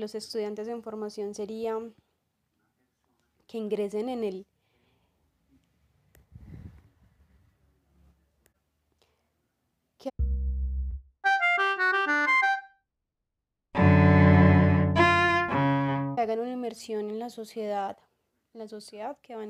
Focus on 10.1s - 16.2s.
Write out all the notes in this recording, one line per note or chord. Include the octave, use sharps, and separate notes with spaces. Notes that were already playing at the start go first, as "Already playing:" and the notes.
C2
G5
F5
G4
F#4
G4
D4
C6
G5
F#2 D3
F4
C#3